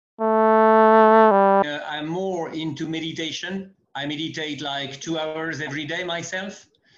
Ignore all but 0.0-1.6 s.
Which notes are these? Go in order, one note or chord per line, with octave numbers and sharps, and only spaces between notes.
A3
G3